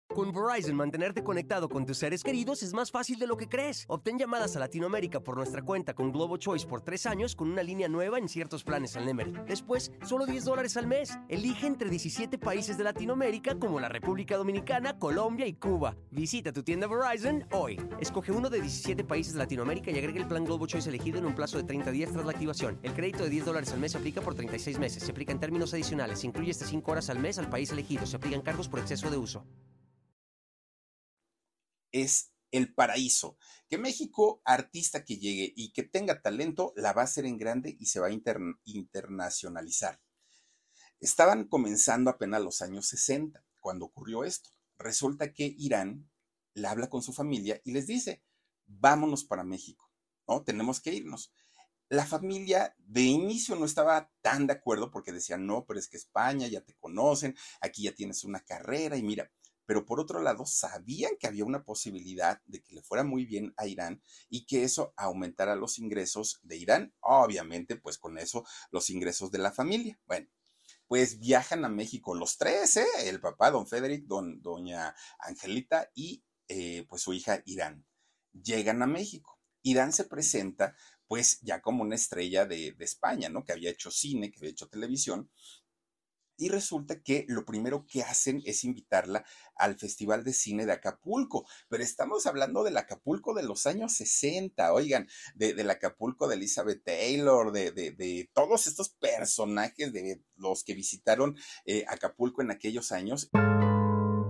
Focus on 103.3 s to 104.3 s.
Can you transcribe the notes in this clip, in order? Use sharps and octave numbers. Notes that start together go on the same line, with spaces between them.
G#2 G#3 A4 C#5 F5 A5
D4 B4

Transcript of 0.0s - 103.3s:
Con Verizon, mantenerte conectado con tus seres queridos es más fácil de lo que crees. Obtén llamadas a Latinoamérica por nuestra cuenta con Globo Choice por tres años con una línea nueva en ciertos planes al Nemery. Después, solo 10 dólares al mes. Elige entre 17 países de Latinoamérica como la República Dominicana, Colombia y Cuba. Visita tu tienda Verizon hoy. Escoge uno de 17 países de Latinoamérica y agrega el plan Globo Choice elegido en un plazo de 30 días tras la activación. El crédito de 10 dólares al mes se aplica por 36 meses. Se aplica en términos adicionales. incluye hasta 5 horas al mes al país elegido. Se aplican cargos por exceso de uso. Es el paraíso. Que México, artista que llegue y que tenga talento, la va a hacer en grande y se va a internacionalizar. Estaban comenzando apenas los años 60 cuando ocurrió esto. Resulta que Irán le habla con su familia y les dice, vámonos para México, ¿no? Tenemos que irnos. La familia de inicio no estaba tan de acuerdo porque decían, no, pero es que España ya te conocen, aquí ya tienes una carrera y mira, pero por otro lado sabían que había una posibilidad de que le fuera muy bien a Irán y que eso aumentara los ingresos de Irán, obviamente pues con eso los ingresos de la familia. Bueno, pues viajan a México los tres, ¿eh? el papá, don Federic, don, doña Angelita y eh, pues su hija Irán. Llegan a México. Irán se presenta pues ya como una estrella de, de España, ¿no? Que había hecho cine, que había hecho televisión, y resulta que lo primero que hacen es invitarla al Festival de Cine de Acapulco, pero estamos hablando del Acapulco de los años 60, oigan, de, del Acapulco de Elizabeth Taylor, de, de, todos estos personajes de los que visitaron eh, Acapulco en aquellos años,